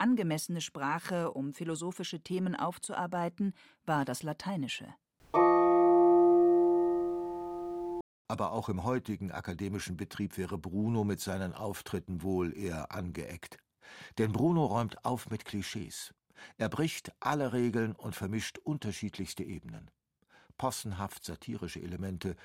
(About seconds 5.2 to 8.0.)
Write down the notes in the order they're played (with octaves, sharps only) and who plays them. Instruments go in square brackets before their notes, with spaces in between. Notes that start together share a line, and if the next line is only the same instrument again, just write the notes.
[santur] F3 D#5 C#6 D6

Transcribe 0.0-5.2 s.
angemessene Sprache, um philosophische Themen aufzuarbeiten, war das Lateinische.